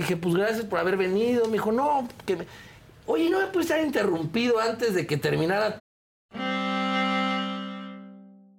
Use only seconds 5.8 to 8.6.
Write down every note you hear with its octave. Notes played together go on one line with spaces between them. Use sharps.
G3 C4